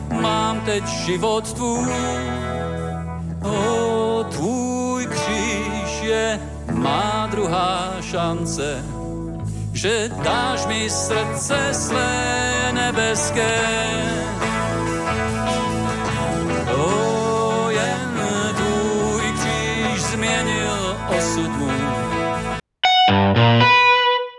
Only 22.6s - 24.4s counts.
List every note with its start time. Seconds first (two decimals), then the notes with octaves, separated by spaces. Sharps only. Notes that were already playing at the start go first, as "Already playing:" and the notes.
22.85 F#5
23.08 G2
23.36 A#2
23.61 B4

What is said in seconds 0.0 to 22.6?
mám teď život tvůj. O, tvůj kříž je má druhá šance, že dáš mi srdce své nebeské. osud můj.